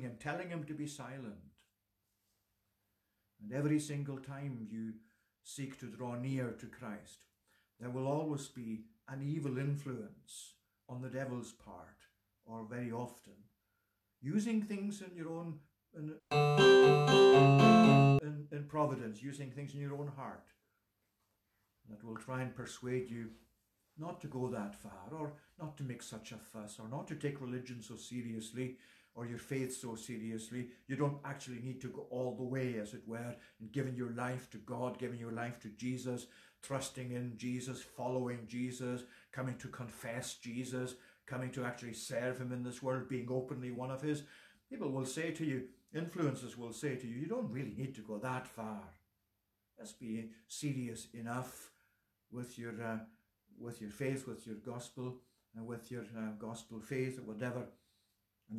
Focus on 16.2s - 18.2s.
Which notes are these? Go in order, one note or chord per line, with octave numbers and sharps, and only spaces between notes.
D3
G3 C4
D3
G3 C4
C#3
F3 A3
C#3